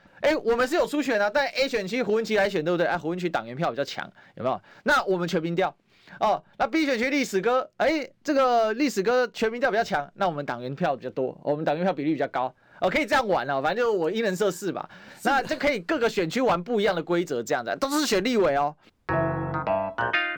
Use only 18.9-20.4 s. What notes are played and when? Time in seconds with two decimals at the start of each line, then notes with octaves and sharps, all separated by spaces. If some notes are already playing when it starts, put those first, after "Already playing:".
19.09 F#1 E3 F#3 E5
19.54 D#3
19.67 G2 E5
19.98 B1 A#2 F#6 G6
20.13 D#4 F4 F5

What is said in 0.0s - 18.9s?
哎，我们是有初选啊，但 A 选区胡文琪来选，对不对？哎，胡文琪党员票比较强，有没有？那我们全民调。哦，那 B 选区历史哥，哎、欸，这个历史哥全民调比较强，那我们党员票比较多，我们党员票比例比较高，哦，可以这样玩哦，反正就我一人设事吧，那就可以各个选区玩不一样的规则，这样子都是选立委哦。